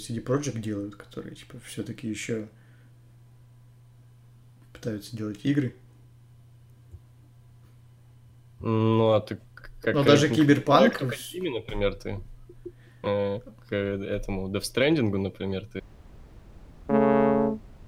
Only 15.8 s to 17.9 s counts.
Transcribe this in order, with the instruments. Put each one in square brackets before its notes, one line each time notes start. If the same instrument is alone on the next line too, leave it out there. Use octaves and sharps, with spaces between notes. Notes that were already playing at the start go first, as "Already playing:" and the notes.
[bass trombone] C#3 [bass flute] A3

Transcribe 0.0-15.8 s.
CD Projekt делают, которые, типа, все-таки еще пытаются делать игры. Ну, а ты как... Но даже Киберпанк- к Кодзиме, например, ты... э, К этому Death Stranding, например, ты